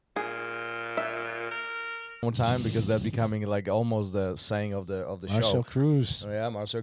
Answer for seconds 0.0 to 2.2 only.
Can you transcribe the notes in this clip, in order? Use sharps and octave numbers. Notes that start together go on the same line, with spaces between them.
A#2 G#4
E5
A#4